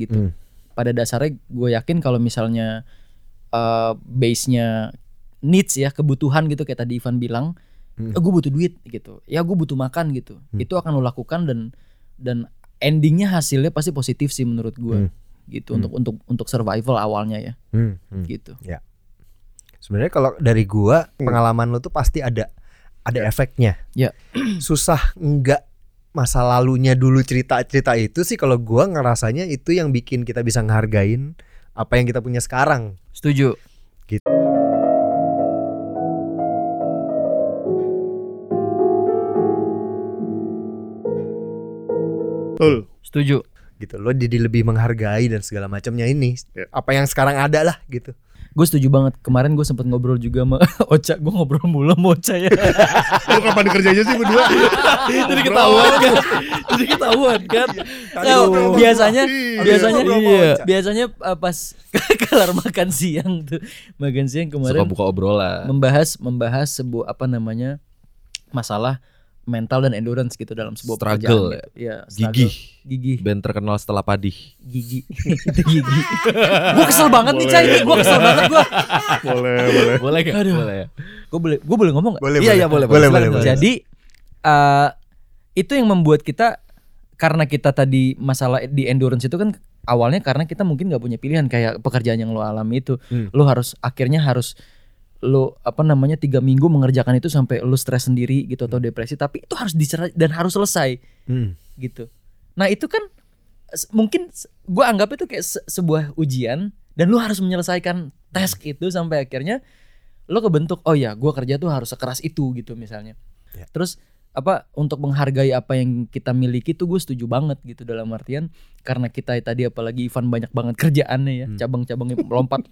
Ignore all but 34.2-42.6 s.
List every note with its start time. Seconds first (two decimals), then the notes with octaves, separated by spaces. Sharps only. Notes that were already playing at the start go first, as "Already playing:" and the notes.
34.26 C#3 E3 C#5 D#5
34.46 F5
34.54 D5 E5
34.73 E5
34.82 D#5 F5
35.11 C#3 E3 D#5 F5
35.39 D5 E5
35.95 C#3 E3 E5 F#5
36.38 D#5 F5
36.80 C#3 E3 D5 E5
37.08 D#5
37.18 D5
37.25 C#5 D#5
37.37 C5 D5
37.65 A2 F#3 F#4 G#4
38.50 A2 F#3 F4 G4
38.79 F#4 G#4
39.06 G4 A4
39.35 A2 F#3 F#4 G#4
40.19 A2 F#3
41.05 A2 E3 G#4 A#4
41.89 A2 E3 G#4 A#4
42.17 A4 B4